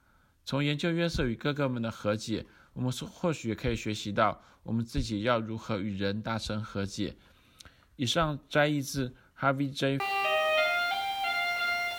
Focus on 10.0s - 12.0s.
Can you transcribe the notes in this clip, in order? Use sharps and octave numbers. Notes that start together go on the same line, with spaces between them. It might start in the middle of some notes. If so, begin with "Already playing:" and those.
Already playing: G4
D#5
F5
G5
F5
F5